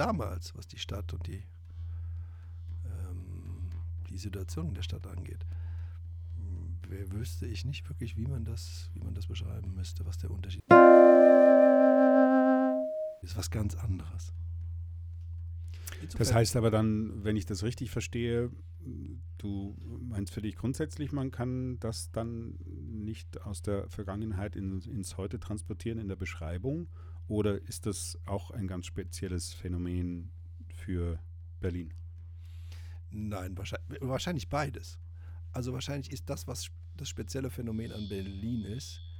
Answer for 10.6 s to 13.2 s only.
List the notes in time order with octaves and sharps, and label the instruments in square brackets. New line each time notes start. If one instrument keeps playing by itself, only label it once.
[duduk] C4 [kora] F4 [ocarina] D5 [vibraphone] D#5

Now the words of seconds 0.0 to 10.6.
damals, was die Stadt und die, ähm, die Situation in der Stadt angeht, wüsste ich nicht wirklich, wie man das, wie man das beschreiben müsste, was der Unterschied